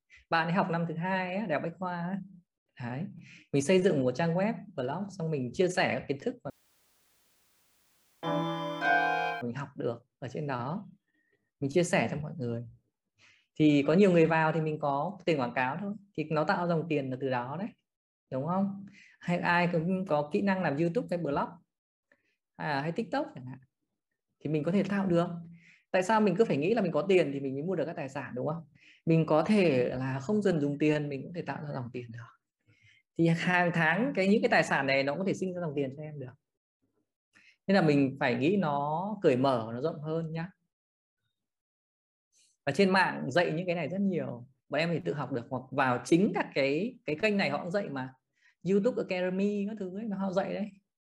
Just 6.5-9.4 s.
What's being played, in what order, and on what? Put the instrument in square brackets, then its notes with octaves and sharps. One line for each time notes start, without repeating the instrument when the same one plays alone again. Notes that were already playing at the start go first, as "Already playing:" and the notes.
[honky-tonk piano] E3 D4 [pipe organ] C6 D6
[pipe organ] A#4 G#5 C6 [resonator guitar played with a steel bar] C5 F#5 [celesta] F5 F#6 G6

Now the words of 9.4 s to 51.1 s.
mình học được ở trên đó. Mình chia sẻ cho mọi người. Thì có nhiều người vào thì mình có tiền quảng cáo thôi. Thì nó tạo dòng tiền là từ đó đấy. Đúng không? Hay ai cũng có kỹ năng làm youtube hay blog à, hay tiktok chẳng hạn thì mình có thể tạo được. Tại sao mình cứ phải nghĩ là mình có tiền thì mình mới mua được các tài sản đúng không? Mình có thể là không dần dùng tiền mình cũng thể tạo ra dòng tiền được thì hàng tháng cái những cái tài sản này nó có thể sinh ra dòng tiền cho em được. Nên là mình phải nghĩ nó cởi mở nó rộng hơn nhá. Và trên mạng dạy những cái này rất nhiều bọn em thì tự học được. Hoặc vào chính các cái cái kênh này họ cũng dạy mà. YouTube Academy các thứ ấy nó họ dạy đấy.